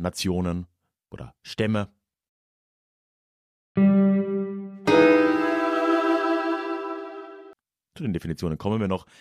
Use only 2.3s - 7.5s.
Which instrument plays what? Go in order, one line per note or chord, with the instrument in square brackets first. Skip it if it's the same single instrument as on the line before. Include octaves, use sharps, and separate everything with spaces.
[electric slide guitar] G3
[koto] D#4 [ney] E4 [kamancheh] G4 E5 [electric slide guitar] G#4 B4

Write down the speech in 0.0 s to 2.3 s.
Nationen oder Stämme,